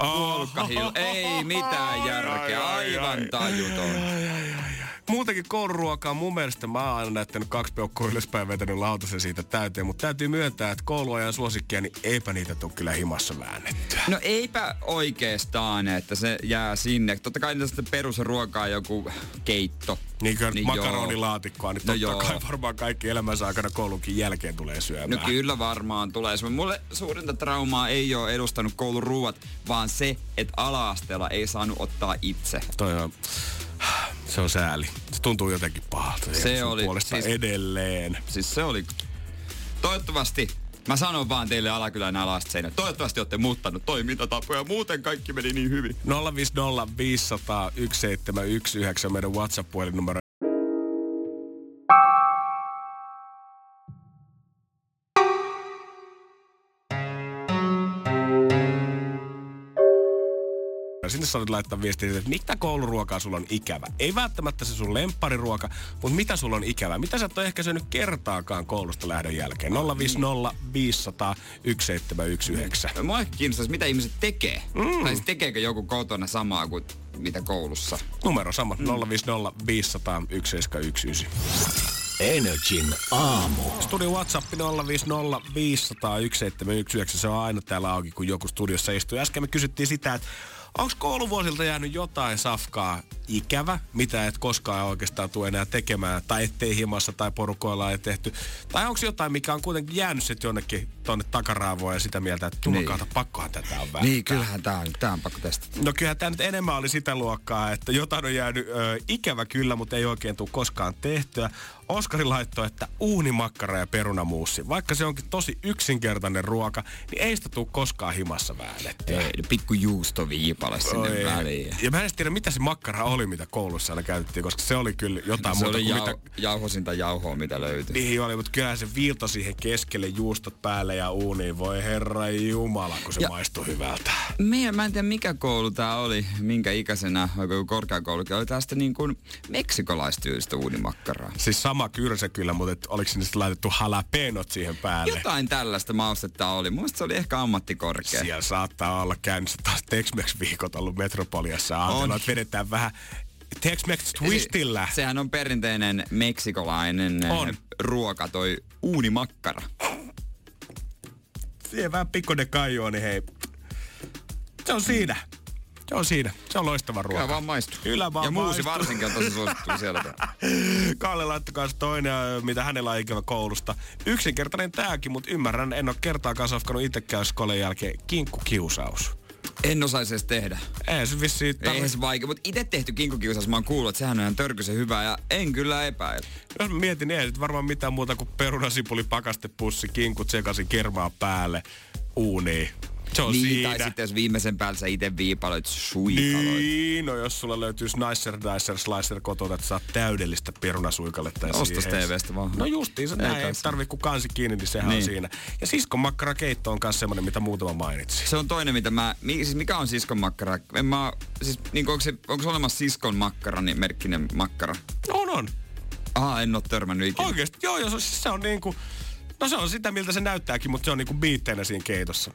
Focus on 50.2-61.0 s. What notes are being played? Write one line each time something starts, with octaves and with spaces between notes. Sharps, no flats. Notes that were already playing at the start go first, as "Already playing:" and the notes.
C#4 D#4 E4 G#4 A#4 D#5
G5 C#6 D6 E6
F#4 G4 G5 A#5 D6 D#6
C#3
F#3
C3
C#3
G4 C#5 D#5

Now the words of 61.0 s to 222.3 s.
Ja sinne saatat laittaa viestiä, että mitä kouluruokaa sulla on ikävä. Ei välttämättä se sun lemppariruoka, mutta mitä sulla on ikävä. Mitä sä et ole ehkä syönyt kertaakaan koulusta lähdön jälkeen. 050 500 1719. Mua ehkä kiinnostaisi, mitä ihmiset tekee. Mm. Tai siis tekeekö joku kotona samaa kuin mitä koulussa. Numero sama, 050 500 1719. Energin aamu. Studio WhatsApp 050 500 1719. Se on aina täällä auki, kun joku studiossa istuu. Äsken me kysyttiin sitä, että onko kouluvuosilta jäänyt jotain safkaa ikävä, mitä et koskaan oikeastaan tule enää tekemään, tai ettei himassa tai porukoilla ei tehty. Tai onko jotain, mikä on kuitenkin jäänyt sitten jonnekin tuonne takaraavoon ja sitä mieltä, että jumakaata, niin. pakkohan tätä on vähän. Niin, kyllähän tää on, tää on pakko testata. No kyllähän tämä nyt enemmän oli sitä luokkaa, että jotain on jäänyt ö, ikävä kyllä, mutta ei oikein tule koskaan tehtyä. Oskari laittoi, että uunimakkara ja perunamuussi. Vaikka se onkin tosi yksinkertainen ruoka, niin ei sitä tule koskaan himassa väännettyä. Ei, pikku juustoviipale sinne Oi. väliin. Ja mä en tiedä, mitä se makkara oli, mitä koulussa aina käytettiin, koska se oli kyllä jotain Se muuta oli kuin jau, mitä... jauhosinta jauhoa, mitä löytyi. Niin oli, mutta kyllähän se viilto siihen keskelle juustot päälle ja uuniin. Voi herra jumala, kun se Ja- maistuu hyvältä. Meidän, mä en tiedä mikä koulu tää oli, minkä ikäisenä, joku korkeakoulukin, oli tästä niin kuin meksikolaistyylistä uunimakkaraa. Siis sama kyrsä kyllä, mutta et oliko sinne sitten laitettu halapenot siihen päälle? Jotain tällaista maustetta oli. Mun se oli ehkä ammattikorkea. Siellä saattaa olla käynnissä taas Tex-Mex-viikot ollut Metropoliassa. Ajatellaan, että vedetään vähän Tex-Mex twistillä. Sehän on perinteinen meksikolainen On. ruoka, toi uunimakkara. Siihen vähän pikkuinen kaijua, niin hei. Se on siinä. Se on siinä. Se on loistava ruoka. Kyllä vaan maistuu. Kyllä vaan ja muusi maistuu. varsinkin on tosi suosittu siellä. Kalle laittoi kanssa toinen, ö, mitä hänellä on ikävä koulusta. Yksinkertainen tääkin, mutta ymmärrän, en ole kertaakaan safkanut itsekään skolen jälkeen. Kinkkukiusaus. En osaisi edes tehdä. Ei se vissiin Eihän se vaikea, mutta itse tehty kinkkukiusaus, mä oon kuullut, että sehän on ihan törkysen hyvä ja en kyllä epäile. Jos mä mietin, niin ei sit varmaan mitään muuta kuin perunasipuli, pakastepussi, kinkut sekaisin, kermaa päälle, uuniin. Se on niin, siinä. tai sitten jos viimeisen päällä sä itse viipaloit suikaloit. Niin, no jos sulla löytyy Slicer, Dicer, Slicer kotona, että saat täydellistä perunasuikaletta. Ostos siihen- TVstä vaan. No justiin se näin, ei tarvi kun kansi kiinni, niin sehän niin. on siinä. Ja siskon makkarakeitto on myös semmoinen, mitä muutama mainitsi. Se on toinen, mitä mä... Mi, siis mikä on siskon makkara? En mä, siis, niin onko, se, onko se olemassa siskon makkara, niin merkkinen makkara? On, on. Aha, en oo törmännyt ikinä. Oikeesti, joo, joo, se- se on niinku... No se on sitä, miltä se näyttääkin, mutta se on niinku biitteinä siinä keitossa.